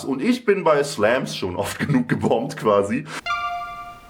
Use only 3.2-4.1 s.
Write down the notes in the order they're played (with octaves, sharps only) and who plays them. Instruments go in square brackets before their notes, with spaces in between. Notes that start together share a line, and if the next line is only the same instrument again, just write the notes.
[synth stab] F5 D6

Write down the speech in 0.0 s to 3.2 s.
Und ich bin bei Slams schon oft genug gebombt quasi.